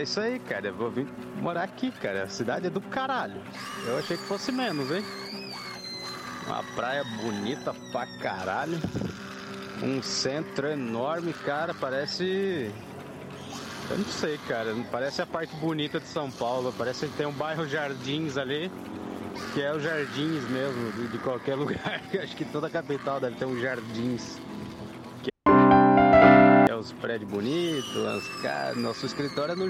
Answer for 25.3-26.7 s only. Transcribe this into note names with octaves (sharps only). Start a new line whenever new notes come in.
C3 G3 D4 C6
G5
F5
E5
C3 G3 D4 F5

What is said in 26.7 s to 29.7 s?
é os prédios bonitos, as casas. Nosso escritório é no